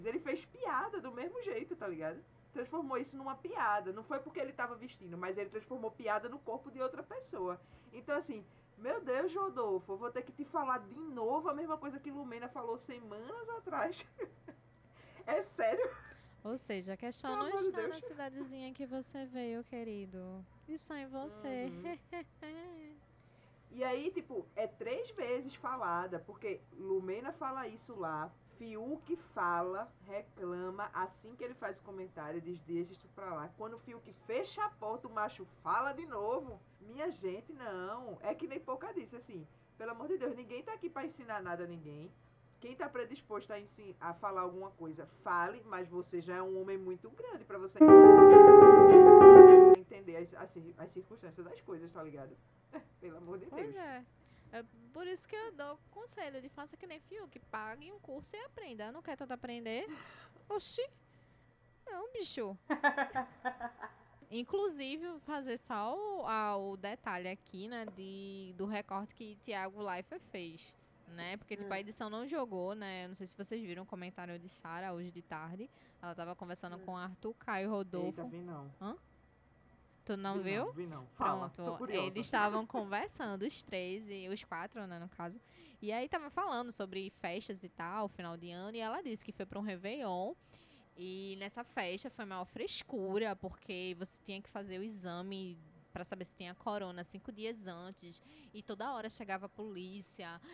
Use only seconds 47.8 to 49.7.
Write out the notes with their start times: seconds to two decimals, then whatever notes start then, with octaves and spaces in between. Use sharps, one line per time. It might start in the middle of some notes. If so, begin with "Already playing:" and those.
Already playing: D#4
47.88 G4
48.03 G#4
48.18 G4
48.32 G#4
48.47 G#4
48.61 G4
48.77 G4
48.92 F#4
49.06 G#4
49.21 G4
49.35 F#4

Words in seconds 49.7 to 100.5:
entender as, as, as circunstâncias das coisas, tá ligado? pelo amor de Pois Deus. é. É por isso que eu dou o conselho de faça que nem Fiuk, pague um curso e aprenda. Não quer tanto aprender? Oxi. Não, bicho. Inclusive, fazer só o, detalhe aqui, né, de, do recorte que Thiago Leifert fez, né? Porque, tipo, Hum. a edição não jogou, né? Eu não sei se vocês viram o comentário de Sara hoje de tarde. Ela tava conversando Hum. com Arthur, Caio Rodolfo. Eita, vi não. Tu não vi viu? Não, vi não. Fala, Pronto, eles estavam conversando, os três, e os quatro, né, no caso. E aí tava falando sobre festas e tal, final de ano, e ela disse que foi pra um Réveillon. E nessa festa foi maior frescura, porque você tinha que fazer o exame pra saber se tinha corona cinco dias antes. E toda hora chegava a polícia.